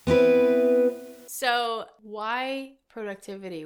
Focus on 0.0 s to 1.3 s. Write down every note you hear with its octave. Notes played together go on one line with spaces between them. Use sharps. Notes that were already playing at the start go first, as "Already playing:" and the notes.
B3 C4 E4 B4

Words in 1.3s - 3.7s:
So why productivity?